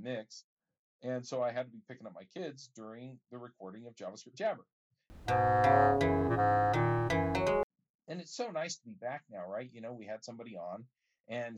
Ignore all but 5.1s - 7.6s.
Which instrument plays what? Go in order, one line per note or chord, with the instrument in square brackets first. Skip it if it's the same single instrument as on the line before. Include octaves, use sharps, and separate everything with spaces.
[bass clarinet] G#2 [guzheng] B2
[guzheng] C#3
[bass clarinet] F#2 [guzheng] E3
[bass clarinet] A#2
G#2
[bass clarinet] A#2 [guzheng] D#3
[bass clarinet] F#2 [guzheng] E3
[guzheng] F#3
G#3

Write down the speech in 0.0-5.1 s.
mix. And so I had to be picking up my kids during the recording of JavaScript Jabber.